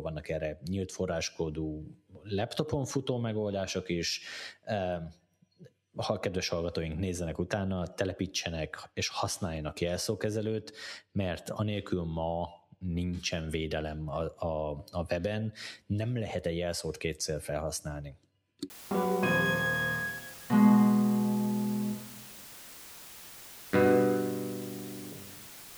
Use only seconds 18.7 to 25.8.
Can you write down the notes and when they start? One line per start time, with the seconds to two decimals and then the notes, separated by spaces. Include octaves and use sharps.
18.91 F#3 G3 B4
19.23 D#1 F3 G3 C4 G#6 D#7
20.50 B2 G#3
23.73 G2 B2 B3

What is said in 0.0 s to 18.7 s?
vannak erre nyílt forráskódú laptopon futó megoldások is. Ha a kedves hallgatóink nézzenek utána, telepítsenek és használjanak jelszókezelőt, mert anélkül ma nincsen védelem a, a, a weben, nem lehet egy jelszót kétszer felhasználni.